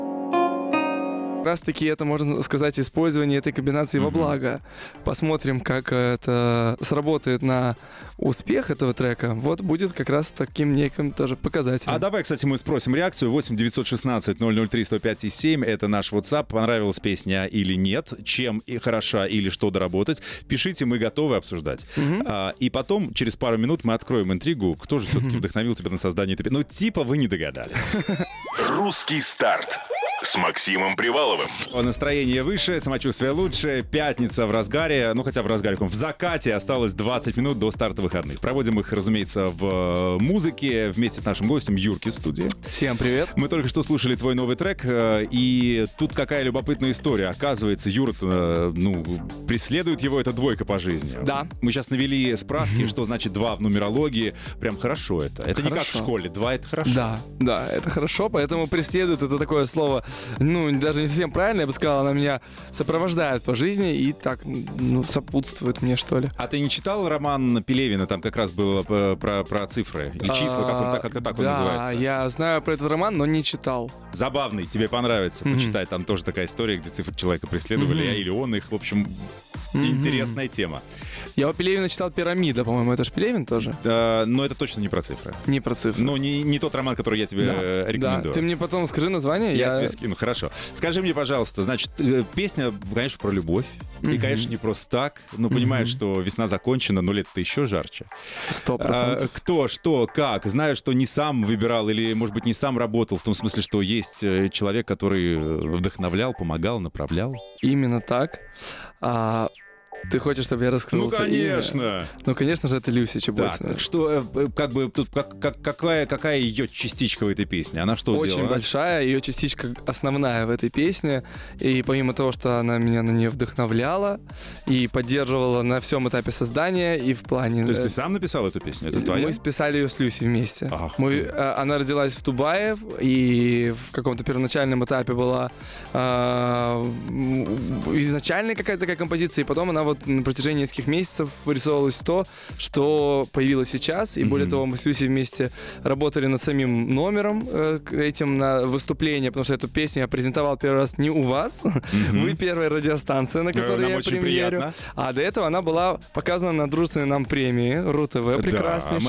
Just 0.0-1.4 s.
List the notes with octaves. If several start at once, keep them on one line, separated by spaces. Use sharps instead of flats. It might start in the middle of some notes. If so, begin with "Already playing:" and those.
Already playing: G#2 F#3 A#3 C#4
F4
D#4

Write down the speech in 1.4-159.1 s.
раз-таки это, можно сказать, использование этой комбинации во благо. Посмотрим, как это сработает на успех этого трека. Вот будет как раз таким неким тоже показателем. А давай, кстати, мы спросим реакцию. 8 916 003 105 и 7. Это наш WhatsApp. Понравилась песня или нет? Чем и хороша или что доработать? Пишите, мы готовы обсуждать. А, и потом, через пару минут, мы откроем интригу. Кто же все-таки вдохновил тебя на создание этой песни? Ну, типа вы не догадались. «Русский старт» с Максимом Приваловым. Настроение выше, самочувствие лучше. Пятница в разгаре. Ну, хотя в разгаре, в закате. Осталось 20 минут до старта выходных. Проводим их, разумеется, в э, музыке вместе с нашим гостем Юрки студии. Всем привет. Мы только что слушали твой новый трек, э, и тут какая любопытная история. Оказывается, Юра, ну, преследует его эта двойка по жизни. Да. Мы сейчас навели справки, что значит два в нумерологии. Прям хорошо это. Это не как в Хорошо. школе. Два— это хорошо. Да, да, это хорошо, поэтому преследует это такое слово, ну, даже не совсем правильно, я бы сказал, она меня сопровождает по жизни и так, ну, сопутствует мне, что ли. А ты не читал роман Пелевина? Там как раз было э, про, про цифры или числа, как он, так- как-то так он да, называется. я знаю про этот роман, но не читал. Забавный, тебе понравится почитать. Там тоже такая история, где цифры человека преследовали, а или он их. В общем, интересная тема. Я у Пелевина читал «Пирамида», по-моему, это же Пелевин тоже? Э, Но это точно не про цифры. Не про цифры. Ну, не, не тот роман, который я тебе да, э, да. рекомендую. Ты мне потом скажи название, Я, я... тебе скину, хорошо. Скажи мне, пожалуйста, значит, э, песня, конечно, про любовь. И, конечно, не просто так. Но понимаешь, что весна закончена, но лето-то еще жарче. Сто А, процентов. кто, что, как? Знаю, что не сам выбирал или, может быть, не сам работал, в том смысле, что есть э, человек, который вдохновлял, помогал, направлял. Именно так. А, ты хочешь, чтобы я раскрыл Ну, конечно. Ну, конечно же, это Люся Чеботина. Так, что, э, как бы, тут как, как- какая, какая ее частичка в этой песне? Она что Очень сделала? большая, ее частичка основная в этой песне. И помимо того, что она меня на нее вдохновляла и поддерживала на всем этапе создания и в плане... То есть ты э, сам написал эту песню? Это твоя? Мы списали ее с Люси вместе. Ах Мы, э, она родилась в Дубае и в каком-то первоначальном этапе была э, м, изначальная какая-то такая композиция, и потом она вот на протяжении нескольких месяцев вырисовывалось то, что появилось сейчас. И более того, мы с Люси вместе работали над самим номером э, этим на выступление, потому что эту песню я презентовал первый раз не у вас. Вы первая радиостанция, на которой нам я премьерю. приятно. А до этого она была показана на дружественной нам премии РУ-ТВ Да, прекраснейшей.